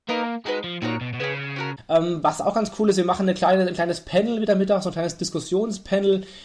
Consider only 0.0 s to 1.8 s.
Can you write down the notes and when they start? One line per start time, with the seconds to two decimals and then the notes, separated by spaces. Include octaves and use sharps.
0.08 A#3 B3 D#4 A#4 D#5
0.45 G#3 D#4 F#4 B4
0.64 F3
0.82 A#2 D#4 F#4 A#4 C#5
1.01 B2
1.13 B2
1.19 C#3 C#4 G#4 B4
1.56 C#4 F#4 A#4